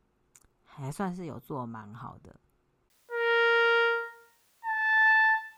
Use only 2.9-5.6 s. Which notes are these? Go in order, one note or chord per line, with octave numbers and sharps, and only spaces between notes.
A#4
A5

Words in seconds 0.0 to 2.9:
还算是有做蛮好的。